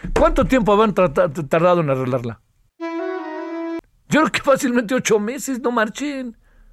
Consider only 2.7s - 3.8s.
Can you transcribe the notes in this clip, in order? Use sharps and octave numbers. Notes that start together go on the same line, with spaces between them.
E4
F#4
D#4
E4